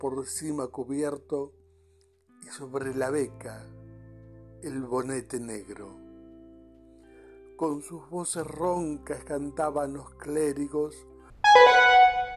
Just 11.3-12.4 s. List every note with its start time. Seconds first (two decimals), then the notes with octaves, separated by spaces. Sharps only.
11.44 G#5
11.55 B4
11.66 F#5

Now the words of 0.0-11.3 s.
por encima cubierto y sobre la beca el bonete negro. Con sus voces roncas cantaban los clérigos,